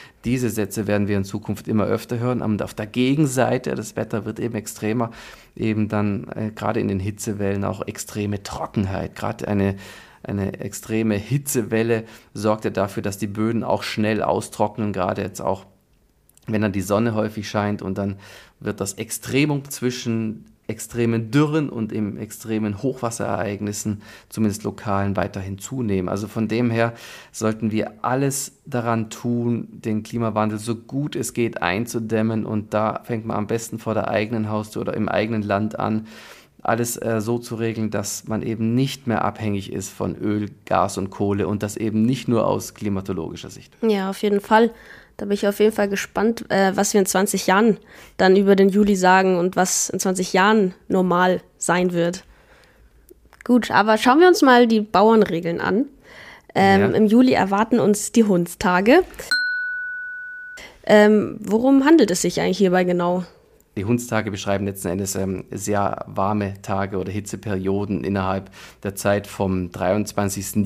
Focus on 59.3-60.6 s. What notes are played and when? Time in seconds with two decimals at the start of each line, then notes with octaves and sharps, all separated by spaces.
59.31 F#6